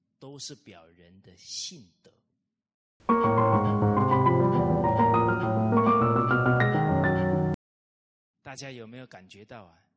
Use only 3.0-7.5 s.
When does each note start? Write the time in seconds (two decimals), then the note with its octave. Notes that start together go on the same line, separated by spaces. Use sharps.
3.09 A#3 C#6
3.24 A2 C#6
3.38 A2 C6
3.52 G#2 C#6
3.67 G#2
3.82 G#2
3.97 C3 C6
4.11 C3 B5
4.26 F3 B5
4.40 G3
4.55 E2
4.69 E2
4.84 A2 A#5
4.98 A#3 A#5
5.13 F3 D#6
5.27 F#3 F6
5.43 A2
5.57 A3
5.72 A#3 C#6
5.87 A#3 D6
6.01 A#2 E6
6.15 B2 E6
6.30 B2 F6
6.46 B2 F6
6.60 G#3 A#6
6.74 D#3
6.89 F#2
7.04 F#3 A6
7.18 F#3
7.33 D#3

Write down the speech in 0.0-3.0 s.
都是表人的性德。